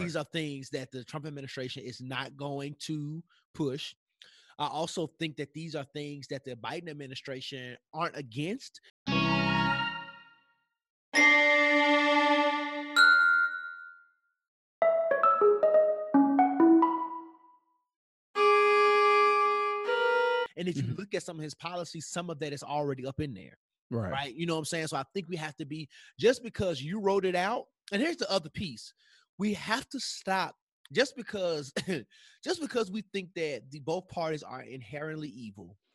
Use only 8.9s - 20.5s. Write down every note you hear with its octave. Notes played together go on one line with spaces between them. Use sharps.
C2 E3 C#4 C#5 A#5 F6
D4 A#6 C7
F6 F#6
E5
C#5
E6
G#4
D#5
D#5
C#4
F#5
E4
B5
G#4 D6
A#4 B4